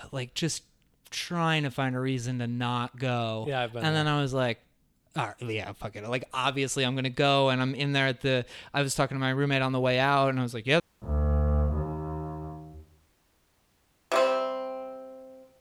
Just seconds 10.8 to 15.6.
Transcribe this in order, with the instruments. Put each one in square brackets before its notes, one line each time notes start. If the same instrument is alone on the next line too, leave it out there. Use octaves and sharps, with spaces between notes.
[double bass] D2
D#2
[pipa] C3 G3 C4